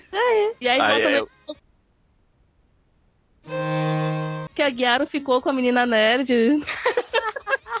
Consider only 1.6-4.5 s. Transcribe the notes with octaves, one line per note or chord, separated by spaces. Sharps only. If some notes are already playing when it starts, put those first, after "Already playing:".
D#3 C5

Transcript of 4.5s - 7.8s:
que a Guiara ficou com a menina nerd.